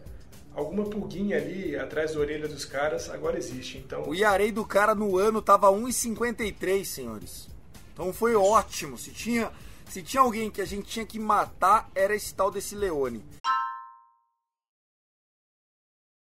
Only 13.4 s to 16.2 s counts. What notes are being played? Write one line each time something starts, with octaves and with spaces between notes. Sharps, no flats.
A#5 C6 E6 G6 A6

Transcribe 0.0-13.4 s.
alguma pulguinha ali atrás da orelha dos caras agora existe. Então o Iarei do cara no ano tava 1,53, senhores. Então foi ótimo. Se tinha se tinha alguém que a gente tinha que matar era esse tal desse Leone.